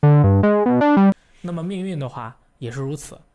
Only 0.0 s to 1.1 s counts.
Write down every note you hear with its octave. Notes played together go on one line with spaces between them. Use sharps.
D3
G2
G#3
B2
D4
G3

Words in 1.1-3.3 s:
那么命运的话也是如此，